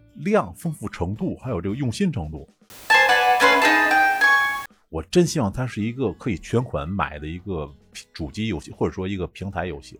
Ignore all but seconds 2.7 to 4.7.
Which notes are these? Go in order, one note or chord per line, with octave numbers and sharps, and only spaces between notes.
C5 G#5 A5
B4 D5 F#5 G#5
A3 C#4 B4 C6
D#4 G#4 A5
G5
G#5 C#6